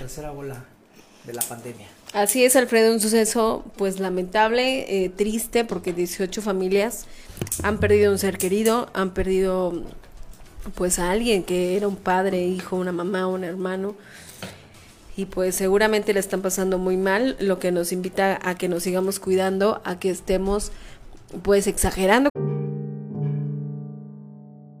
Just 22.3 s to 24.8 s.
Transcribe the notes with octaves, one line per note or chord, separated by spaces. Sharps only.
D3 G#3 G4 A#4
D3 G#3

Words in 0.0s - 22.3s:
tercera ola de la pandemia. Así es, Alfredo, un suceso pues lamentable, eh, triste, porque 18 familias han perdido un ser querido, han perdido pues a alguien que era un padre, hijo, una mamá, un hermano. Y pues seguramente le están pasando muy mal, lo que nos invita a que nos sigamos cuidando, a que estemos pues exagerando